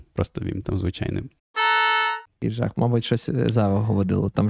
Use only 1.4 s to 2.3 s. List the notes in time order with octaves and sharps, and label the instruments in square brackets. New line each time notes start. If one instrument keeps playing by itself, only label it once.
[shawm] A4 [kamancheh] A#5 F#6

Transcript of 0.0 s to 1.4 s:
просто Vim там звичайний.